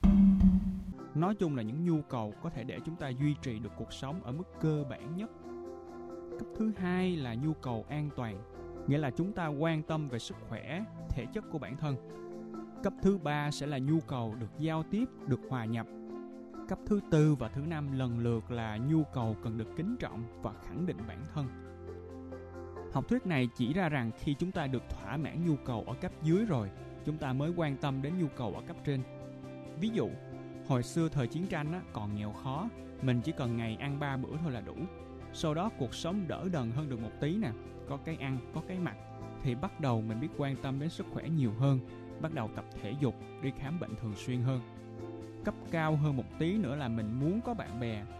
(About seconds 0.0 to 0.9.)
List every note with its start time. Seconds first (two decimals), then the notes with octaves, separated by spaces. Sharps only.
0.04 G3
0.40 F#3